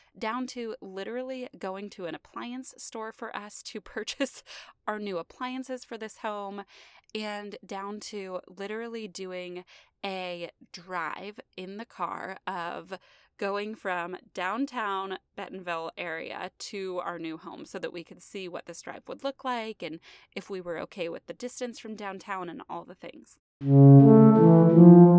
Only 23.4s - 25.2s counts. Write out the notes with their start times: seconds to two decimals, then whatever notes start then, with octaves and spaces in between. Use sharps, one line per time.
23.63 C#3
24.01 A3
24.37 E3
24.72 F3